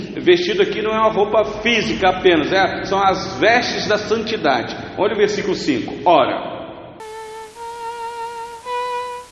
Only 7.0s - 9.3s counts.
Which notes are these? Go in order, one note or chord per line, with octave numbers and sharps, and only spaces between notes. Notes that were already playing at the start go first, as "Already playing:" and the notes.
Already playing: A4
A#4
B4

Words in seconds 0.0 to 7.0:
Vestido aqui não é uma roupa física apenas, é, são as vestes da santidade. Olha o versículo 5: Ora,